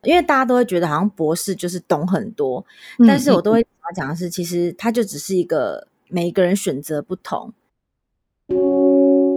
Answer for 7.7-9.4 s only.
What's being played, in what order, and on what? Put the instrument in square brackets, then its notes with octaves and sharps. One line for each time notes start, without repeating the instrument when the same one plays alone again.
[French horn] C#4 [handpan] F#4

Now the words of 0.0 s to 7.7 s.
因为大家都会觉得好像博士就是懂很多，嗯、但是我都会讲的是，其实他就只是一个每一个人选择不同。